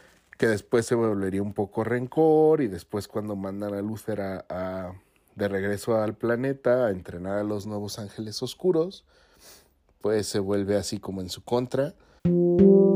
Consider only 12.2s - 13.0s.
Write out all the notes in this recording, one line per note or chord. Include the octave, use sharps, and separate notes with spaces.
F3
G3